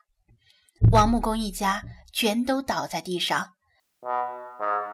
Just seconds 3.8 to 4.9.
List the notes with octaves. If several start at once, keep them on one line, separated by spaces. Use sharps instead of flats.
B2
G#2